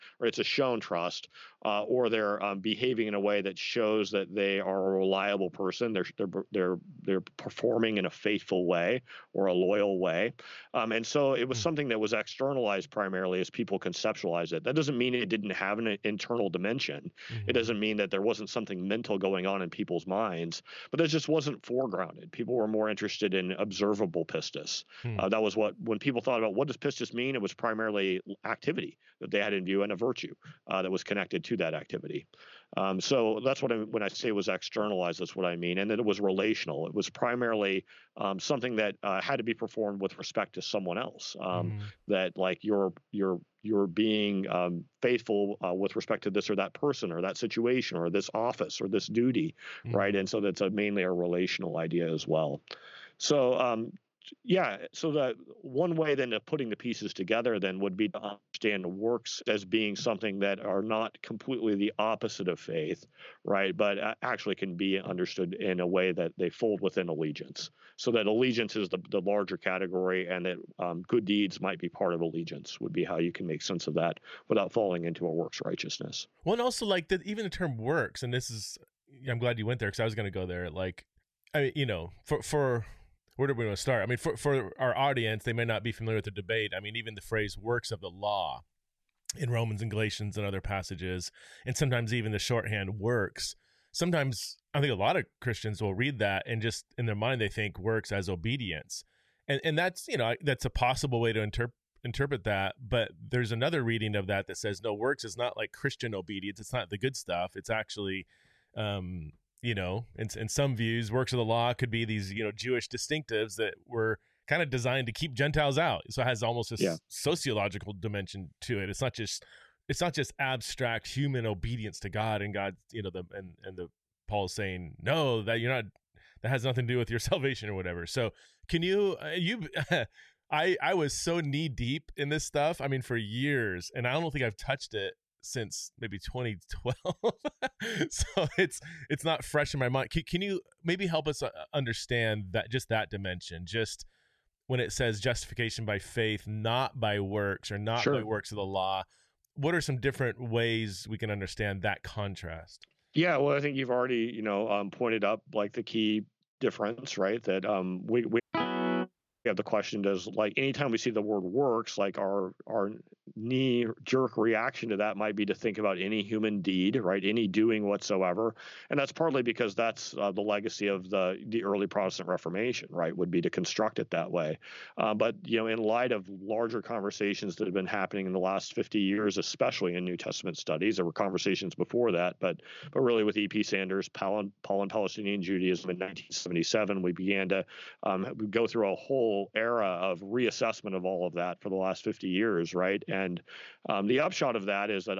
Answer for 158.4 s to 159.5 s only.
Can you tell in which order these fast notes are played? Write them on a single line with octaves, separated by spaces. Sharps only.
E4 G#4 B3 F#3 F#4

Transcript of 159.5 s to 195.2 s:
have the question: Does like anytime we see the word works, like our our knee jerk reaction to that might be to think about any human deed, right? Any doing whatsoever, and that's partly because that's uh, the legacy of the the early Protestant Reformation, right? Would be to construct it that way. Uh, but you know, in light of larger conversations that have been happening in the last 50 years, especially in New Testament studies, there were conversations before that, but but really with E.P. Sanders, Paul, and, Paul and Palestinian Judaism in 1977, we began to um, go through a whole era of reassessment of all of that for the last 50 years, right? And um, the upshot of that is that